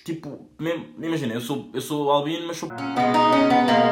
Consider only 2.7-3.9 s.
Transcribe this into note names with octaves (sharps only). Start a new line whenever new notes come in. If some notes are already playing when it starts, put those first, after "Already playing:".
Already playing: A#2 F#3
C#4
B2 G#3 B3
D#4
C#4
B3
B2 G#3 A#3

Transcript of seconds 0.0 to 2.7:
tipo, mesmo, imagina, eu sou, eu sou albino, mas sou